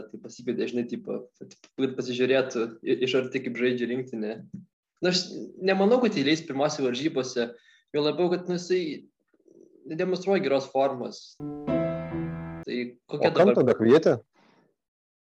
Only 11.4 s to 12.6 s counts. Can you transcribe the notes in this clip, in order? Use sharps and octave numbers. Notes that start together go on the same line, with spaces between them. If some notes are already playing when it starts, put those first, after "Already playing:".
Already playing: D3
E2 C4 E4
E2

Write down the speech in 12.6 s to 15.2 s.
Tai kokia o dabar... tada kvietė?